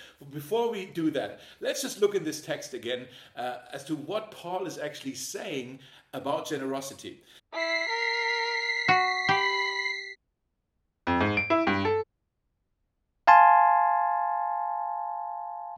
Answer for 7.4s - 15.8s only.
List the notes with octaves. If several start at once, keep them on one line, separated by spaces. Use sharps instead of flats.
E4 B6 C7
A#4
F#4
G4 B5
F2
G#2
D7
E4
G2
A4
F5 G#5 A5 C6